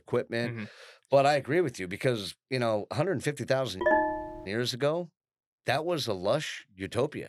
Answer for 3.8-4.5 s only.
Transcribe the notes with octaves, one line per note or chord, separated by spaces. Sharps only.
F4
D#5
D#4